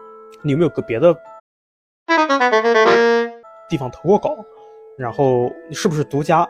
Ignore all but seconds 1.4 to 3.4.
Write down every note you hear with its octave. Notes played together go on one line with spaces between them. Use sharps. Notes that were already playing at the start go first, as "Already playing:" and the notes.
E4
D#4
C#4
B3
A3
A#3
A3
F3 G3 A#3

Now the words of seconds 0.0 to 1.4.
你有没有搁别的